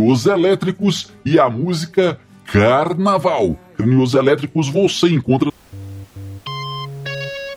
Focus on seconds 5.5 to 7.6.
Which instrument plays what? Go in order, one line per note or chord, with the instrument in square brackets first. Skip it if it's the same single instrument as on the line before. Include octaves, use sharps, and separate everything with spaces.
[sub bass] G2
G2
[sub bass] C#3 [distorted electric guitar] C6
[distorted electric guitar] C#5